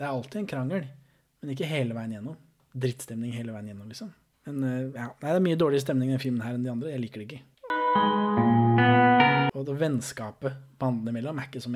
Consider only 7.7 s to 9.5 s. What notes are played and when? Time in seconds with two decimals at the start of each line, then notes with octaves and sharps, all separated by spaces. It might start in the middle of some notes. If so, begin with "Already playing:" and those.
Already playing: D#4 B4
7.95 G#3
8.37 A#2
8.78 B3
9.20 C#3 A#4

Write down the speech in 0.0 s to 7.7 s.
er alltid en krangel, men ikke hele veien gjennom. Drittstemning hele veien gjennom, liksom. Men eh, ja, det er mye dårligere stemning i denne filmen her enn de andre. Jeg liker det ikke.